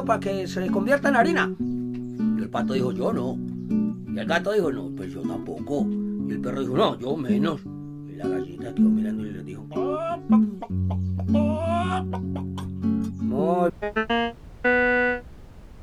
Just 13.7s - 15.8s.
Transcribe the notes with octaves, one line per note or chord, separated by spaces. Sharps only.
G#3
A3
A#3
B3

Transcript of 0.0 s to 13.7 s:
para que se convierta en harina? El pato dijo, yo no. Y el gato dijo, no, pues yo tampoco. Y el perro dijo, no, yo menos. Y la gallinita quedó mirando y le dijo, muy